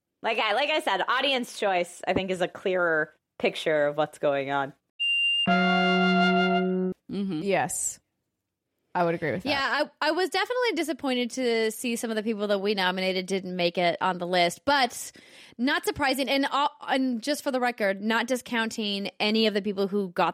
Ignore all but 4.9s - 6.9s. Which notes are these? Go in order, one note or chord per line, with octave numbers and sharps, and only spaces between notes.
F7
F#3 F5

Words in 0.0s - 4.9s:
like I like I said, audience choice I think is a clearer picture of what's going on.